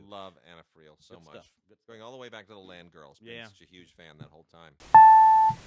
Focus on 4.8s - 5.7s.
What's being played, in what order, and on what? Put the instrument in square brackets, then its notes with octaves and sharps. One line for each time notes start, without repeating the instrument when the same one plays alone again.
[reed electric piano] A5